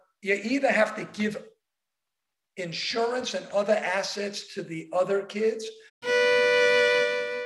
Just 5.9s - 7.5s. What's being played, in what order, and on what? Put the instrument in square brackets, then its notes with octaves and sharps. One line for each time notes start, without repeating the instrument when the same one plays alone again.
[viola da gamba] B4 D5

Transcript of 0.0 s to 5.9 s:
you either have to give insurance and other assets to the other kids,